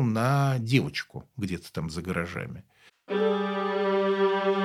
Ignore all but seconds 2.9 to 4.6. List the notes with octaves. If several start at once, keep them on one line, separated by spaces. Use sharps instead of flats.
G3 G#4
A4
G#4
G#4
G4